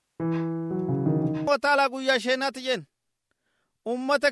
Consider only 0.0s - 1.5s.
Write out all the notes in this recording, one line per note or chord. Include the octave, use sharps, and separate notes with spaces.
E3
F#3
C#3
D#3
D#3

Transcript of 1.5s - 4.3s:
wa taalaa guyyaa sheenaati ummata